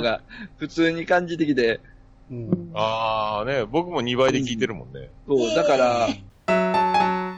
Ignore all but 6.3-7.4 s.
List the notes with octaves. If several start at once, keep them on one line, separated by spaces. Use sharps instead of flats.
F#3 E5
F#3 A5
G#5
F#3 A5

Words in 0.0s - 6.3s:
が普通に感じてきて、うん。ああね、僕も2倍で聞いてるもんね。そう、だから、